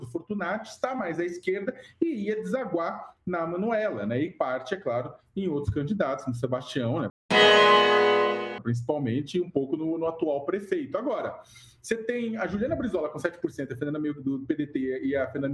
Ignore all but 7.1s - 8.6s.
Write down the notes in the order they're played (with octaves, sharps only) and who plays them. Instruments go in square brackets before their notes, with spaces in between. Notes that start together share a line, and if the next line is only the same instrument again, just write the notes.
[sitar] A#2 G#3 B3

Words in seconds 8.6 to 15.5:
Principalmente, e um pouco no, no atual prefeito. Agora, você tem a Juliana Brizola com 7%, a Fernanda Mil do PDT e a Fernanda